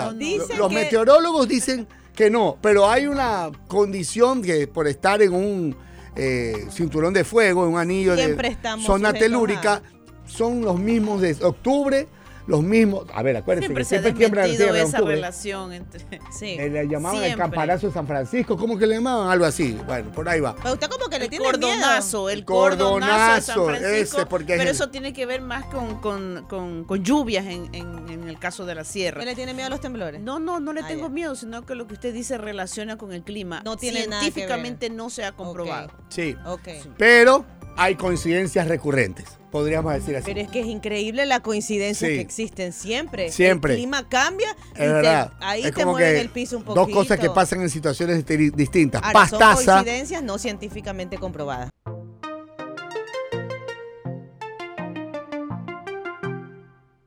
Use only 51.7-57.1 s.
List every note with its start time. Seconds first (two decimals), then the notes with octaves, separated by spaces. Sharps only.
51.86 A2 F3
52.23 D#4 D#5
52.59 C3 D#3 D#4 D#5
52.77 F4 F5
52.91 A#5
52.95 A4 A5
53.07 A#5
53.13 C5 C6
53.32 A#2 F3 A#4 A#5
53.50 C5 C6
53.68 A#4 A#5
54.05 C3 F3
54.41 A4 A5
54.59 F4 F5
54.78 A#2 F3 D#4 D#5
54.96 D#4 D#5
55.14 D4 D5
55.32 D4 D5
55.50 A#2 F3
55.68 F4 F5
55.87 G4 G5
56.05 F4 F5
56.23 C3 F3 G4 G5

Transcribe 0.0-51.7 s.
no, no. Dicen Los que- meteorólogos dicen que no, pero hay una condición que por estar en un eh, cinturón de fuego, en un anillo Siempre de zona telúrica, son los mismos de octubre, los mismos. A ver, acuérdense Siempre que siempre tiembla la desmentido tierra en esa octubre. relación entre... Sí. Eh, le llamaban el campanazo de San Francisco, ¿cómo que le llamaban? Algo así. Bueno, por ahí va. Pero usted como que le El tiene cordonazo, El el cordonazo de San cordonazo, Francisco, ese, porque es pero el- eso tiene que ver más con, con, con- con lluvias en, en- en el caso de la sierra. ¿Usted le tiene miedo a los temblores? No, no, no le Ah, tengo ya. miedo, sino que lo que usted dice relaciona con el clima. No tiene nada que ver. Científicamente no se ha comprobado. Sí. Ok. Pero hay coincidencias recurrentes, podríamos decir así. Pero es que es increíble la coincidencia Sí. que existen siempre. Siempre. El clima cambia y Es te- verdad. ahí es te mueven el piso un poquito. dos cosas que pasan en situaciones distintas. Ahora, son Pastaza, coincidencias no científicamente comprobadas.